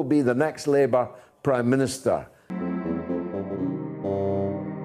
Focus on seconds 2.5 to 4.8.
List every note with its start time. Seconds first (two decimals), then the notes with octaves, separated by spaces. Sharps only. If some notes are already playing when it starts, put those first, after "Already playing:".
Already playing: F#3 A3 C4 E4
2.60 F2
2.84 E2
3.09 F2
3.33 G2
3.50 G2
3.57 F#2 C3 D#3 G3
4.04 G2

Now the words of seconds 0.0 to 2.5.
be the next Labour Prime Minister?